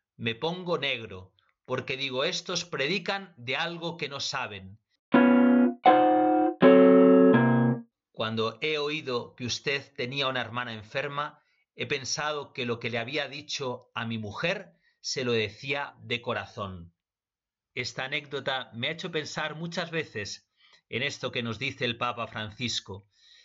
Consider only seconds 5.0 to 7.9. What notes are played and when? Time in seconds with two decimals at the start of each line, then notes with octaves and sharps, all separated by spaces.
5.14 B3 C#4 F4
5.86 D#4 F4 C5 F#5
6.62 F#3 C4 A4 C#5
7.33 C3 A#3